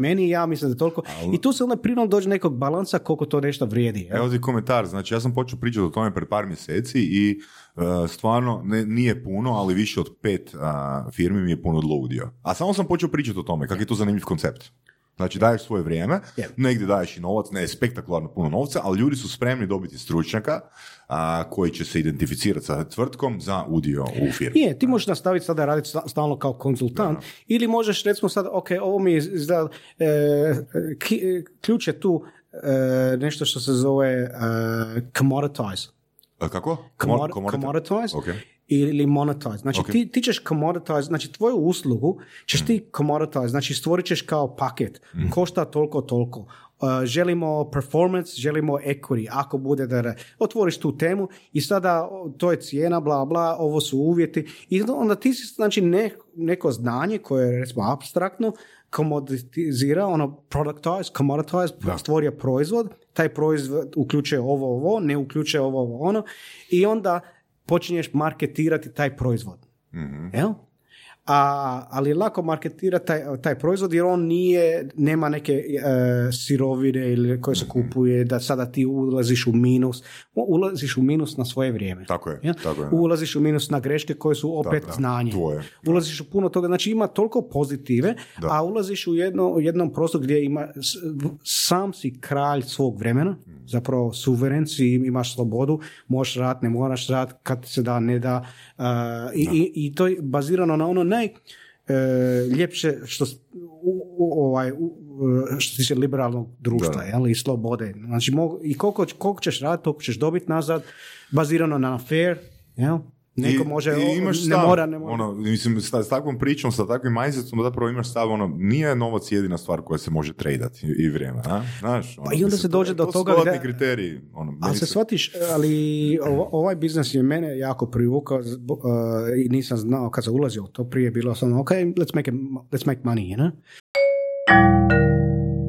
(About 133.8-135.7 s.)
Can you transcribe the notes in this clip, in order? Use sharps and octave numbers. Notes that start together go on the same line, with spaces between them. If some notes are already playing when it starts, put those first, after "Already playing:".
C#5
D#2 A#2 F3 G3 E4
D3 A#4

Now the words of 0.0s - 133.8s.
meni, ja mislim da je toliko. I tu se onda prirodno dođe nekog balansa koliko to nešto vrijedi. Evo ti komentar, znači ja sam počeo pričati o tome pred par mjeseci i e, stvarno ne, nije puno, ali više od pet a, firmi mi je ponudilo udio. A samo sam počeo pričati o tome, kak je to zanimljiv koncept. Znači daješ svoje vrijeme, Je. negdje daješ i novac, ne spektakularno puno novca, ali ljudi su spremni dobiti stručnjaka a, koji će se identificirati sa tvrtkom za udio u firmi. Je, ti možeš nastaviti sada raditi sta- stalno kao konzultant ili možeš recimo sad, ok, ovo mi je izgleda, e, ki- e, ključ je tu e, nešto što se zove e, commoditize. A, kako? Komor- commoditize Ok. ili monetize. Znači Ok. ti, ti ćeš commoditize, znači tvoju uslugu ćeš ti commoditize, znači stvorit ćeš kao paket, košta toliko, toliko. Uh, želimo performance, želimo equity, ako bude da otvoriš tu temu i sada to je cijena, bla, bla, ovo su uvjeti i onda ti si znači ne, neko znanje koje je recimo abstraktno komoditizira, ono productize, commoditize, stvorio proizvod, taj proizvod uključuje ovo, ovo, ne uključuje ovo, ovo, ono i onda počinješ marketirati taj proizvod. Jel? A, ali je lako marketirati taj, taj proizvod jer on nije, nema neke e, sirovine ili koje se kupuje da sada ti ulaziš u minus, ulaziš u minus na svoje vrijeme. Tako je, Ja? tako je. Ulaziš u minus na greške koje su opet Da, da, znanje. tvoje. Ulaziš u puno toga, znači ima toliko pozitive, Da. a ulaziš u, jedno, u jednom prostoru gdje ima, sam si kralj svog vremena, zapravo suveren si, imaš slobodu, možeš rad, ne moraš rad, kad se da, ne da. a, i, i, I to je bazirano na ono naj... e, ljepše što u, u- ovaj u- što se tiče liberalnog društva Da. jel, i slobode. Znači, mogu, i koliko, koliko ćeš raditi, toliko ćeš dobiti nazad, bazirano na fair, jel? Neko može, i imaš ne stav, mora, ne mora. Ono, mislim, s, s takvom pričom, sa takvim mindsetom, zapravo imaš stav, ono, nije novac jedina stvar koja se može tradati i, i vrijeme, a? Znaš, ono, Pa i onda se dođe to- do to su toga dodatni gdje- kriteriji. Ono, Ali se shvatiš, ali ovaj biznis je mene jako privukao uh, i nisam znao kad sam ulazio u to prije bilo sam ok, let's make, it, let's make money, you know?